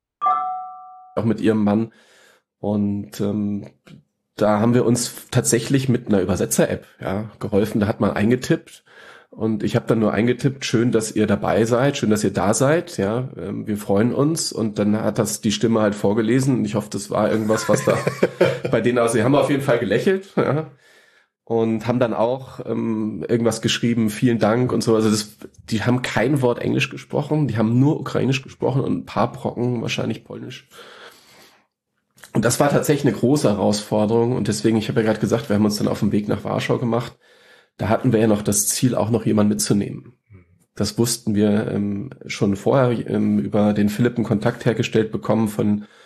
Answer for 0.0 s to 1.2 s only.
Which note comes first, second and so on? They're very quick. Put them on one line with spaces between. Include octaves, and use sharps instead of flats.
D6 F#5 E6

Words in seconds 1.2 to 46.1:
auch mit ihrem Mann. Und ähm, da haben wir uns tatsächlich mit einer Übersetzer-App ja, geholfen. Da hat man eingetippt Und ich habe dann nur eingetippt, schön, dass ihr dabei seid, schön, dass ihr da seid, ja, ähm, wir freuen uns. Und dann hat das die Stimme halt vorgelesen. Und ich hoffe, das war irgendwas, was da bei denen aus. Sie haben auf jeden Fall gelächelt, ja. Und haben dann auch ähm, irgendwas geschrieben, vielen Dank und so. Also das, die haben kein Wort Englisch gesprochen, die haben nur Ukrainisch gesprochen und ein paar Brocken wahrscheinlich Polnisch. Und das war tatsächlich eine große Herausforderung. Und deswegen, ich habe ja gerade gesagt, wir haben uns dann auf den Weg nach Warschau gemacht da hatten wir ja noch das Ziel, auch noch jemanden mitzunehmen. Das wussten wir ähm, schon vorher ähm, über den Philipp einen Kontakt hergestellt bekommen von